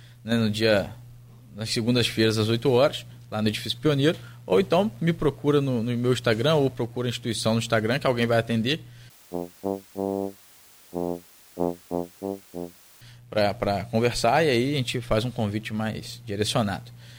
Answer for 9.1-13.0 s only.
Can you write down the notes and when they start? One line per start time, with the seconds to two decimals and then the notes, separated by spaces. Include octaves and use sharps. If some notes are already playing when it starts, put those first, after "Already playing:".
9.32 F2
9.64 G2
9.97 G2
10.93 F2
11.58 F2
11.91 F2
12.22 G2
12.54 F2